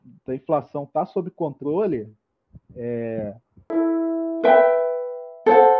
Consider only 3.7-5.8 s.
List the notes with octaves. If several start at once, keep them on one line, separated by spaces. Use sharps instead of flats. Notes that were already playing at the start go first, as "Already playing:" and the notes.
Already playing: E4 A4 E5
B4 E5 G5
A4 C5 F#5